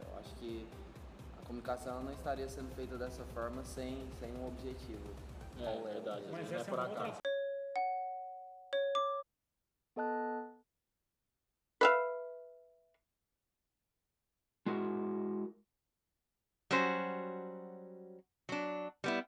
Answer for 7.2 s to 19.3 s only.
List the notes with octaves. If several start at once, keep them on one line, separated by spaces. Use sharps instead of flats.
C#5
F#5
C#5
D6
B3 A4 D#5 A5 F#6
B4 E5 F5
G#3 E4 F#4 A#4
F#3 G3 C#4 F#4 C5
F#3 D4
G3 B3 E4